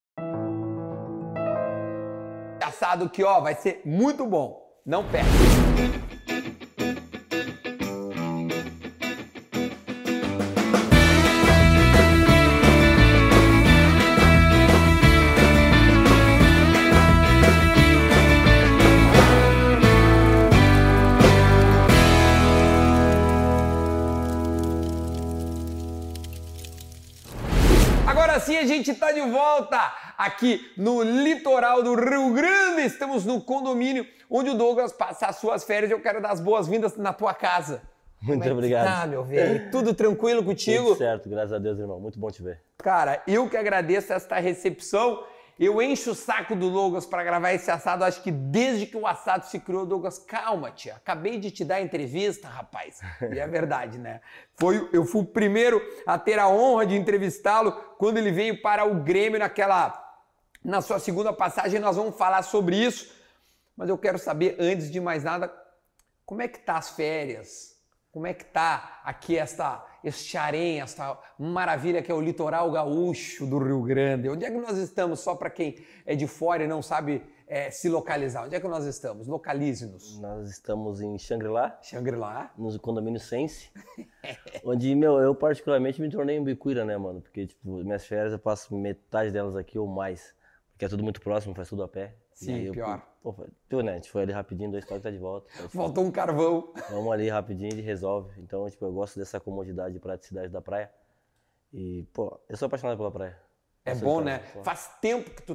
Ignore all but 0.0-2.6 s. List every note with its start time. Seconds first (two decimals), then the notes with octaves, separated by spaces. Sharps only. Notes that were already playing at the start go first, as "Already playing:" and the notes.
0.18 E3 E5
0.33 A2
0.48 A2
0.62 A2
0.77 E3
0.91 A2
1.06 A2
1.21 E3
1.36 A2 E5
1.46 D#5
1.51 A2 C5